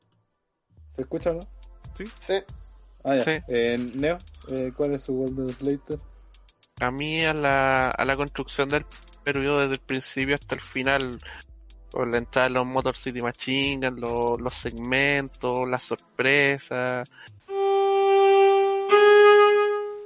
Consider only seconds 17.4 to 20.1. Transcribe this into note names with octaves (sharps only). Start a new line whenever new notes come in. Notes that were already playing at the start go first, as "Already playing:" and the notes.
G4
G#4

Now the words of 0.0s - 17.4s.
¿Se escucha o no? Sí. Ah, ya. Sí. Eh, Neo, eh, ¿cuál es su Golden Slater? A mí a la, a la construcción del periodo desde el principio hasta el final, con la entrada de los Motor City Machine Gun, los, los segmentos, las sorpresas,